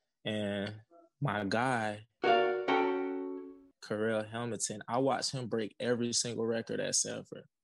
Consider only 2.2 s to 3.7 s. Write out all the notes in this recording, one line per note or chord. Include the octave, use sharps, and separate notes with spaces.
F#4 A#4 D5 F5
C#4 F#4 A4 G5 A#5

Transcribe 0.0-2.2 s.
and my guy.